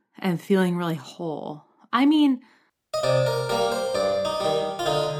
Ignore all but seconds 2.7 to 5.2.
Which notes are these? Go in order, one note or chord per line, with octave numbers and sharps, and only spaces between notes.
D#5
C3 D5
A#4
G3 A#3 A#4
C5
G2 D5
D#4
D#3 G3
F4
D3 D#4